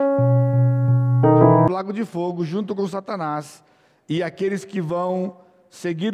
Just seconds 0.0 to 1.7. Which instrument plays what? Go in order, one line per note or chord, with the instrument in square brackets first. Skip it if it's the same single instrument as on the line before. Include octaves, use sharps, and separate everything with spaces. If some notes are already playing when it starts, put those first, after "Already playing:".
Already playing: [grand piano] C#4
[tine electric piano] B2
B2
B2
[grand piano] D#3 D#4 [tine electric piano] A4
[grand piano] E3 E4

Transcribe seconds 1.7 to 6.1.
lago de fogo junto com Satanás e aqueles que vão seguir